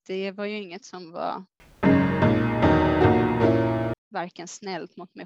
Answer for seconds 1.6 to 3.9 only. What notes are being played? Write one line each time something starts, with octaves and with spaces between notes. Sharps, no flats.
G#1 F#2 C#3 G#3
B1 A#2 G#3
E1 E2 D#3 F#3
B1 A#2 A#3 D#4 F#4
A#2 A#3 C#4 E4